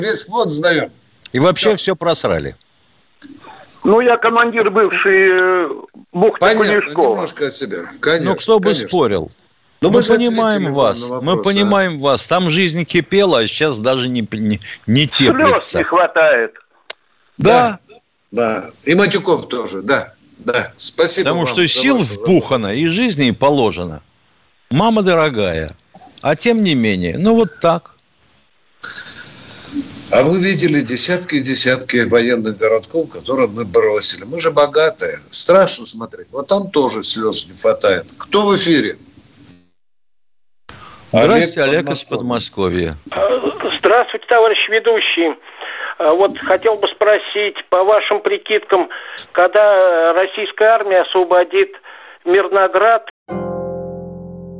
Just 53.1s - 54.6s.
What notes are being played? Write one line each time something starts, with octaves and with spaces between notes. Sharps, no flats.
F1 G3 F4 C5 F#5